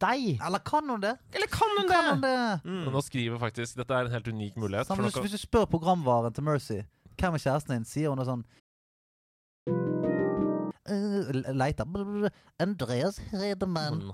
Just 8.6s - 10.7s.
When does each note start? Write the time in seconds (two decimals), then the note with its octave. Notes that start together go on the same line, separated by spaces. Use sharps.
9.67 C3 F3 G3 F4 B4
9.87 D#4
10.03 G3 C#4 D4 F4 A#4 D#5
10.19 G4
10.37 G3 A3 D#4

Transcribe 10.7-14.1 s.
uh, Leiter brr, Andreas Hedemann.